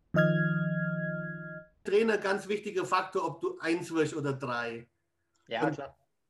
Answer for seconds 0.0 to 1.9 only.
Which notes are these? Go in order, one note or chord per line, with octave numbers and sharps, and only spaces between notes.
D#3 F3 D#5 F6 G#6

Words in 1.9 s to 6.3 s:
Trainer ein ganz wichtiger Faktor, ob du eins wirst oder drei. Ja, Und- klar.